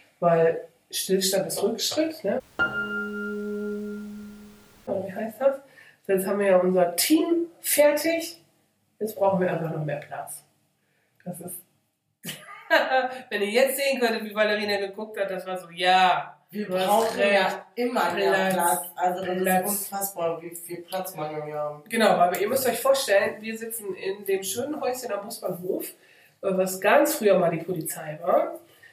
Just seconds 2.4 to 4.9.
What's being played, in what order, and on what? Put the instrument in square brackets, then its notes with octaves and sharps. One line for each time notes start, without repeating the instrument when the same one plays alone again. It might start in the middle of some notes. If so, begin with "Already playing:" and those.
[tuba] G#3 [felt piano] F6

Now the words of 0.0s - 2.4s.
weil Stillstand ist Rückschritt, ne?